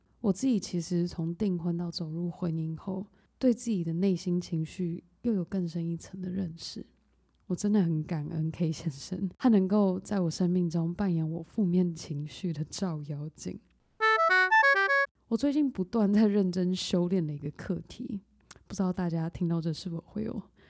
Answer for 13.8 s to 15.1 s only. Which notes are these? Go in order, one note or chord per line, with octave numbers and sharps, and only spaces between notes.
A4
E5
F#4
A5
C#5
G4
C#5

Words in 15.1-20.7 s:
我最近不断在认真修炼的一个课题，不知道大家听到这是否会有